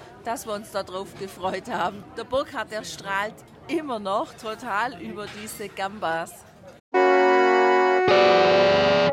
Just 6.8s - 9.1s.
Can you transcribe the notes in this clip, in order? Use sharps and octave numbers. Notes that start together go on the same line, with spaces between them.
A#3 C#4 F#4 B5
G3 B3 C4 G#4 D5